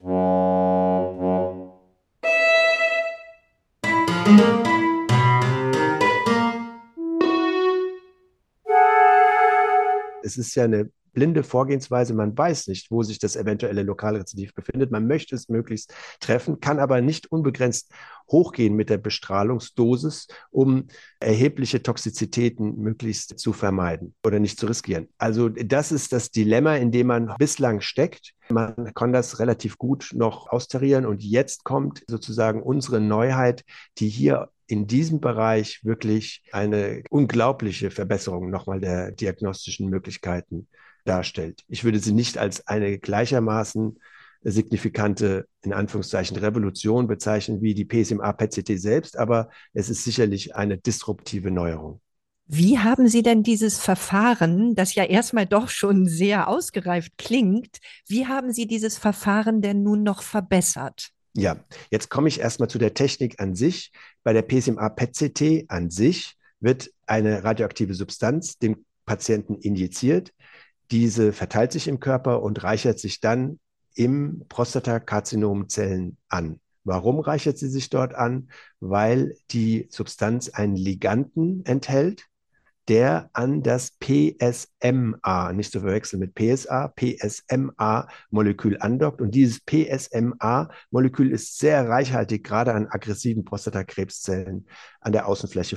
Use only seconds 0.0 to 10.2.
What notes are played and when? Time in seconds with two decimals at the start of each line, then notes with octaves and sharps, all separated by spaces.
0.01 F#2
1.16 F#2
2.24 E5
3.84 E4
4.08 F3
4.25 G#3
4.38 A#3
4.65 E4
5.09 B2
5.42 C3
5.73 D#3
6.01 B4
6.26 A#3
6.97 E4
7.21 F#4
8.66 G#4 A4 F#5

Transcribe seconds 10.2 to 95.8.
es ist ja eine blinde Vorgehensweise. Man weiß nicht, wo sich das eventuelle Lokalrezidiv befindet. Man möchte es möglichst treffen, kann aber nicht unbegrenzt hochgehen mit der Bestrahlungsdosis, um erhebliche Toxizitäten möglichst zu vermeiden oder nicht zu riskieren. Also das ist das Dilemma, in dem man bislang steckt. Man kann das relativ gut noch austarieren und jetzt kommt sozusagen unsere Neuheit, die hier in diesem Bereich wirklich eine unglaubliche Verbesserung nochmal der diagnostischen Möglichkeiten darstellt. Ich würde sie nicht als eine gleichermaßen signifikante, in Anführungszeichen, Revolution bezeichnen wie die PSMA-PET-CT selbst, aber es ist sicherlich eine disruptive Neuerung. Wie haben Sie denn dieses Verfahren, das ja erstmal doch schon sehr ausgereift klingt, wie haben Sie dieses Verfahren denn nun noch verbessert? Ja, jetzt komme ich erstmal zu der Technik an sich. Bei der PSMA-PET-CT an sich wird eine radioaktive Substanz dem Patienten injiziert. Diese verteilt sich im Körper und reichert sich dann im Prostatakarzinomzellen an. Warum reichert sie sich dort an? Weil die Substanz einen Liganten enthält, der an das PSMA, nicht zu verwechseln mit PSA, PSMA-Molekül andockt. Und dieses PSMA-Molekül ist sehr reichhaltig, gerade an aggressiven Prostatakrebszellen an der Außenfläche